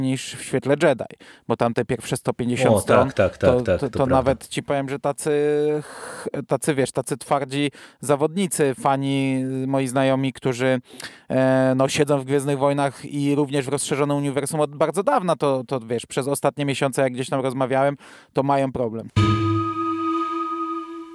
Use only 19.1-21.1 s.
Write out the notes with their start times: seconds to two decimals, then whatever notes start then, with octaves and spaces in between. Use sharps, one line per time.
19.17 G#2 E4 D#6